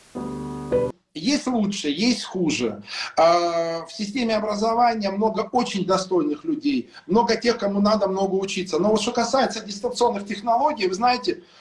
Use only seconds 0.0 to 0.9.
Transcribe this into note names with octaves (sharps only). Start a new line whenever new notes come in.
D2 D3 G3 B3
B2 G3 D4 B4